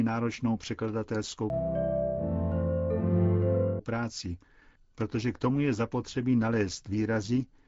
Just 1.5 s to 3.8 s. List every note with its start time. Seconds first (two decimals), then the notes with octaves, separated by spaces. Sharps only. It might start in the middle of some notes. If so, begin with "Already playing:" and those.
Already playing: C2 C3 E3 E5
1.75 D5
2.13 F2 E3 A3 C4
2.52 C5
2.90 G2 F3 A3 C4 A4
3.42 C5
3.54 B4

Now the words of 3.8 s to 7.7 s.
práci, protože k tomu je zapotřebí nalézt výrazy,